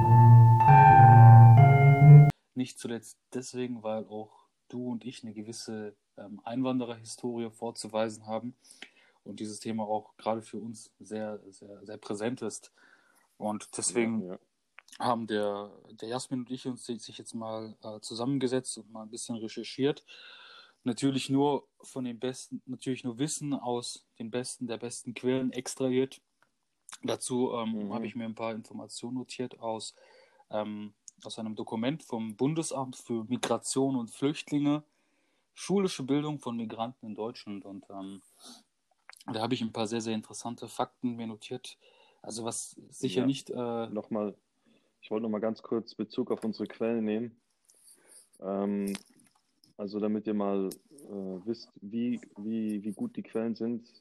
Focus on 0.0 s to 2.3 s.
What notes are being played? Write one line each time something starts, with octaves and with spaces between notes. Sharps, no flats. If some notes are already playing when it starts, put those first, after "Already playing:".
Already playing: A#2 A5
A5
C#3 G5
A#2
C#3 F5
D3